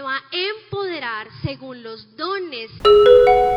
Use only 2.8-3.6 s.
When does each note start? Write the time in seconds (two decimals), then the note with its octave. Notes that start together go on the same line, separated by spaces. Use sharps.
2.85 G#4 E6
3.06 B4
3.27 F#5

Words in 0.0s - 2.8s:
va a empoderar según los dones